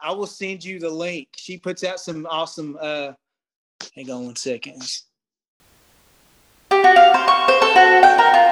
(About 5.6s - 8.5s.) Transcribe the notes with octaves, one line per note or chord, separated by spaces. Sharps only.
G4
F#4
F5
C5
C#6
C5
A4
F#4
G5
A#4
F4